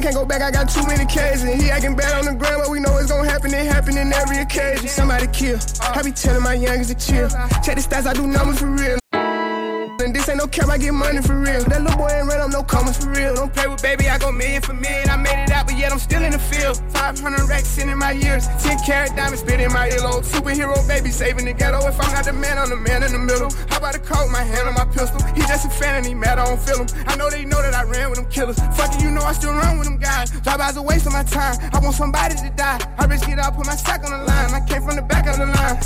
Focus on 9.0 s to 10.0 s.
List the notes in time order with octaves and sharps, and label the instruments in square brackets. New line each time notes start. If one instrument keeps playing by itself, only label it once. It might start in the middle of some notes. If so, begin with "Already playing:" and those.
[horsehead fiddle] A3 B5 [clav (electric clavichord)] D#4 F#4 A#4 [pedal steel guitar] E4 [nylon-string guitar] A4 G#5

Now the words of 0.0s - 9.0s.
Can't go back, I got too many K's. And he acting bad on the ground, but we know it's gon' happen. It happen in every occasion. Somebody kill. I be telling my youngest to chill. Check the stats, I do numbers for real.